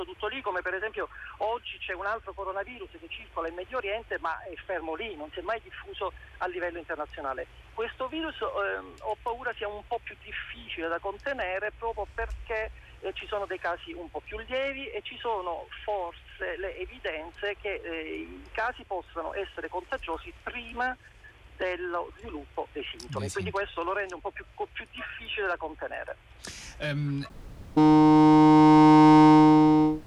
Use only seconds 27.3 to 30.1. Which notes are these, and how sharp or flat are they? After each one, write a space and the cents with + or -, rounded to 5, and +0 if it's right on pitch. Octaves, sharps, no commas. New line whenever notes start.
D#3 -20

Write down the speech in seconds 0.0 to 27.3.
tutto lì come per esempio oggi c'è un altro coronavirus che circola in Medio Oriente ma è fermo lì, non si è mai diffuso a livello internazionale. Questo virus ehm, ho paura sia un po' più difficile da contenere proprio perché eh, ci sono dei casi un po' più lievi e ci sono forse le evidenze che eh, i casi possano essere contagiosi prima dello sviluppo dei sintomi, eh sì. quindi questo lo rende un po' più, più difficile da contenere. Um,